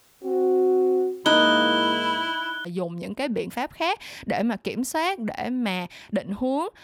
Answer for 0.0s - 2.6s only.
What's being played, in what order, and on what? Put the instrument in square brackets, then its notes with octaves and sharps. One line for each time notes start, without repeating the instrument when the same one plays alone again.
[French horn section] C4 F#4
[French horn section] G#2 E3 A#3 [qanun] D#4 [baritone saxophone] E4 [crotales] F#6 G7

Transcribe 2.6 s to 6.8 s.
dùng những cái biện pháp khác để mà kiểm soát để mà định hướng